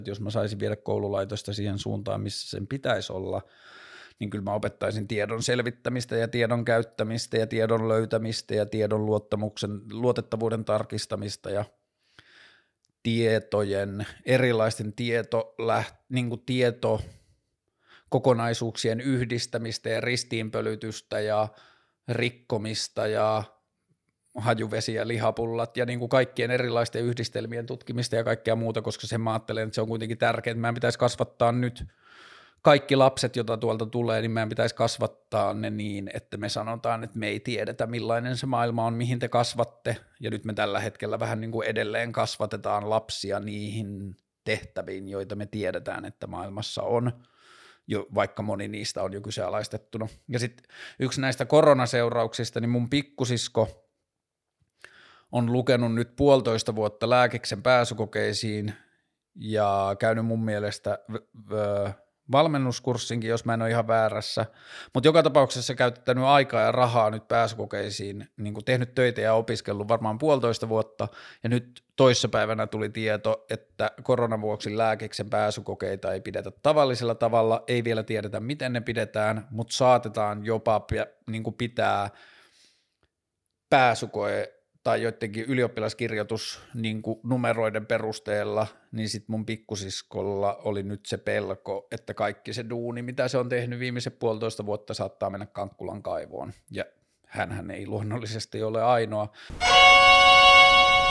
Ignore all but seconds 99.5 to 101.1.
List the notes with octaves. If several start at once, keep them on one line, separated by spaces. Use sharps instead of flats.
C#5 F#5